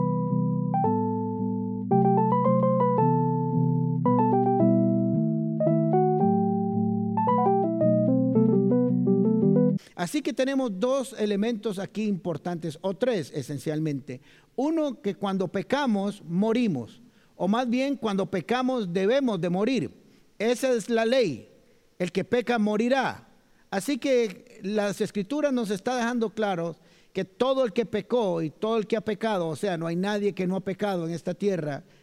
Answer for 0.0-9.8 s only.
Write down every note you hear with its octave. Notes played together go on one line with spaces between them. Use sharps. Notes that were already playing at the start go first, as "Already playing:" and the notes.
Already playing: C3 E3 G3 B3 B4 B5
C3 E3 G3 B3
G5
A2 G3 B3 A4 A5
A2 G3 B3
C3 F#3 A3 G4 G5
G4 G5
A4 A5
B4 B5
C3 F#3 A3 C5 C6
C5 C6
B4 B5
C3 E3 B3 A4 A5
C3 E3 B3
B2 G3 B3 B4 B5
A4 A5
G4 G5
G4 G5
B2 G3 B3 E4 E5
D#3 A3
D#5
D#3 A3 E4 E5
F#4 F#5
A2 F#3 A3 G4 G5
A2 F#3 A3
A5
B2 F#3 A3 B4 B5
F#5
G4 G5
E4 E5
B2 F#3 A3 D#4 D#5
C4 C5
C3 F#3 A3 B3 A4
A4
G3 G4
B3 B4
C3 F#3 B3
G3 G4
A3 A4
D#3 G3 B3 G4
B3 B4